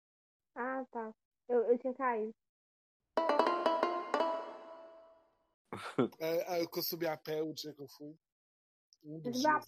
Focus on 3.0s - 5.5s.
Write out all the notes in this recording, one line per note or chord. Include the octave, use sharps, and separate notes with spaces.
E4
D4
E4
F4
E4
F4
D4
E4